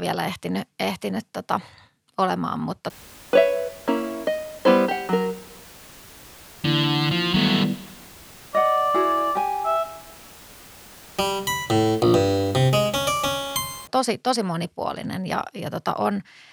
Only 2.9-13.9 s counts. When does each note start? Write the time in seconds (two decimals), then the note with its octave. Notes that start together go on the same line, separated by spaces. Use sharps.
3.33 B4 C#5 E5
3.88 A#3 C#4 E4
4.27 D#5
4.65 G3 B3 E4 C5
4.88 G4 F#5
5.09 F#3 A#4
6.65 D3 E3 A#3 E4
7.11 F3
7.34 D#3 F#3 G3 A3 B3
8.55 D5 D#5 F#5
8.94 E4 F#4 G#4
9.35 G4 G#5
9.65 E5
11.19 G3
11.47 B5
11.70 A2
12.02 A#1
12.14 G2
12.55 C3
12.73 G#3
12.94 C#4
13.07 D5
13.24 C#4
13.56 C6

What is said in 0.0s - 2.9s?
vielä ehtinyt, ehtinyt tota, olemaan, mutta